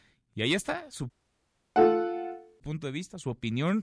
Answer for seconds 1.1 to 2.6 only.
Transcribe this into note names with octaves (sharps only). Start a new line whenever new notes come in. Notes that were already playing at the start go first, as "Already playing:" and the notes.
F4 A4 F#5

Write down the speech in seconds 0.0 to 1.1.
Y ahí está su